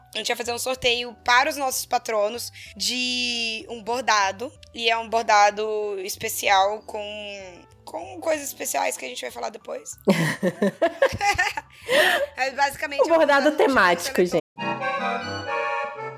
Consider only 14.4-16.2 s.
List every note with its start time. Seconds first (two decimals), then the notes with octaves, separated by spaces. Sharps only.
14.58 C3 E3 G3 A3 G#5 A#5
14.80 C5 C#5 G5
14.99 G3 A#3 B4 G5 D#6
15.21 G2 E3 F#6
15.47 A#4 C#5 D5 G#5
15.97 C3 A4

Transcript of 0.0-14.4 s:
A gente vai fazer um sorteio para os nossos patronos de um bordado. E é um bordado especial com, com coisas especiais que a gente vai falar depois. é basicamente Um bordado de temático, seletor.